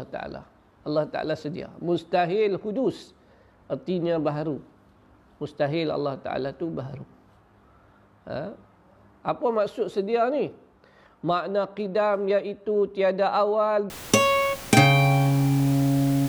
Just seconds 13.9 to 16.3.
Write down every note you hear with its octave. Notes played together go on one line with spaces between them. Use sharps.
C#5
C#3 G5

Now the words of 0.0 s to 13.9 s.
Ta'ala. Allah Ta'ala sedia. Mustahil kudus. Artinya baharu. Mustahil Allah Ta'ala tu baharu. Ha? Apa maksud sedia ni? makna qidam iaitu tiada awal